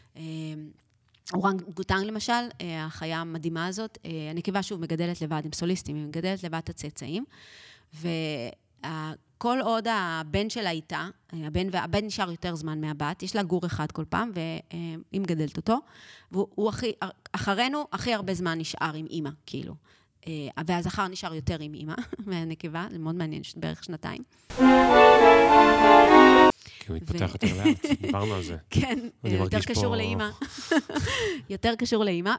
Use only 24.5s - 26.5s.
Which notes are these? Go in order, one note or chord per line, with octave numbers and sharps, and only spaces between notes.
C4 F4 G#4
B3 D4 F#4 A4 A5
A#3 C#4 E4
A3 D4 F4 A5
A3 D4 F4 G#4
C4 D#4 F#4 A#5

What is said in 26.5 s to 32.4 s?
כי הוא מתפתח יותר לאט, דיברנו על זה. כן, אני יותר קשור פה- לאימא. יותר קשור לאימא.